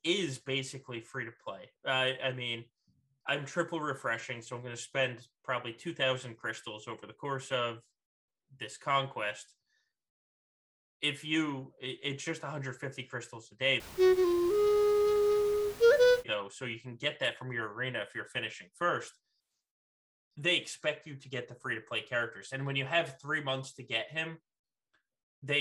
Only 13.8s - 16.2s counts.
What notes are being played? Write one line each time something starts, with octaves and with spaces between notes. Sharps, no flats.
F#4
F#4
F4
G#4
A#4
D5
B4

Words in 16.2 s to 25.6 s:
though so you can get that from your arena if you're finishing first. They expect you to get the free to play characters and when you have three months to get him they